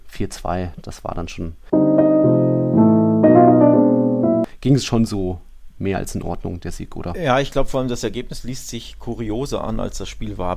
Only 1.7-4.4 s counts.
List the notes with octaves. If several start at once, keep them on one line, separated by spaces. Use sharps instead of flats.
D3 G3 C4 D#4 D#5
D#4 D#5
C3 F3 A3 C4
A2 E3 A3
B2 F#3 B3 D#4 D#5
F4 F5
D#4 D#5
D4 D5
B2 G#3 C4 D4 D5
A#2 F#3 A#3 E4 E5